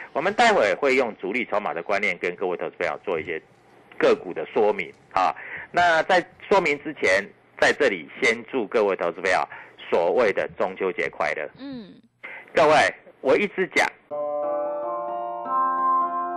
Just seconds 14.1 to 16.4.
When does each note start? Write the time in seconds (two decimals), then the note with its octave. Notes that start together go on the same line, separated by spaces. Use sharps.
14.11 D3
14.43 E3
14.65 A5
14.82 F3
15.08 A#5
15.45 C4
15.78 C6
16.01 F4